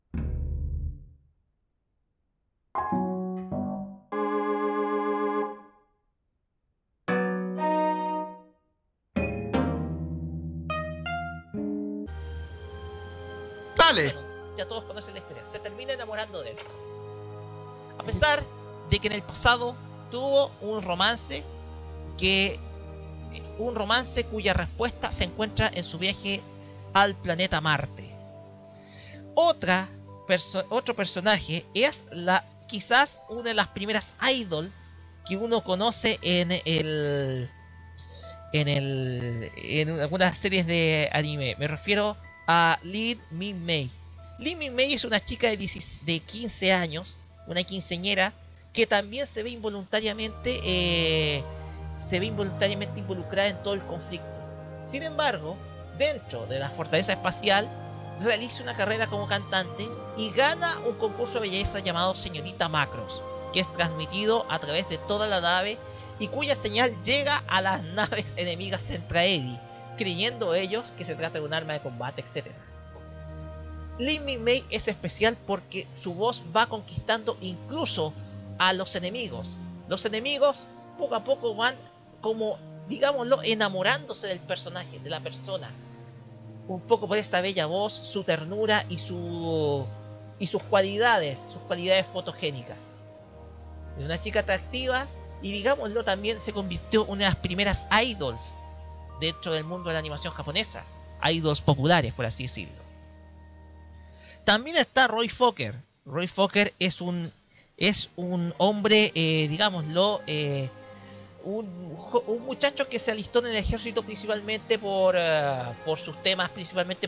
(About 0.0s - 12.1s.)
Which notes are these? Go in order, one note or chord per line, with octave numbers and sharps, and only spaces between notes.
E1 D2
G#5 C6
F#3
G1
G#3 D4 G#4 C5
F#3 B3 D5
D#4 D#5 A#5
D#2 A2 C#3 G3 D#7
E2 D#3 G3 A#3 C4
D#5
F5
G#3 D4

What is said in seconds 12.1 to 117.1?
Dale. bueno, ya todos conocen la historia, se termina enamorando de él. A pesar de que en el pasado tuvo un romance que un romance cuya respuesta se encuentra en su viaje al planeta Marte. Otra otro personaje es la quizás una de las primeras idol que uno conoce en el en el en algunas series de anime. Me refiero a Lin Min Mei. Lin Min Mei es una chica de, 16 de 15 años, una quinceñera que también se ve involuntariamente eh, se ve involuntariamente involucrada en todo el conflicto. Sin embargo, dentro de la fortaleza espacial realiza una carrera como cantante y gana un concurso de belleza llamado Señorita Macros, que es transmitido a través de toda la nave y cuya señal llega a las naves enemigas Centraedi, creyendo ellos que se trata de un arma de combate, etc. Lin Min Mei es especial porque su voz va conquistando incluso a los enemigos. Los enemigos poco a poco van como, digámoslo, enamorándose del personaje, de la persona. un poco por esa bella voz, su ternura y su y sus cualidades, sus cualidades fotogénicas. Es una chica atractiva y digámoslo también se convirtió en una de las primeras idols dentro del mundo de la animación japonesa, idols populares por así decirlo. También está Roy Fokker. Roy Fokker es un es un hombre, eh, digámoslo, eh, un, muchacho que se alistó en el ejército principalmente por, eh, por sus temas, principalmente